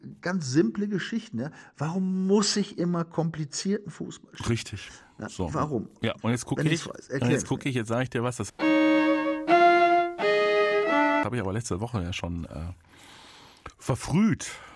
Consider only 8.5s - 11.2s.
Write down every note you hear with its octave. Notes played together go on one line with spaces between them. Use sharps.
D#4 C#5
F4 F5
G#4 D#5
D4 E5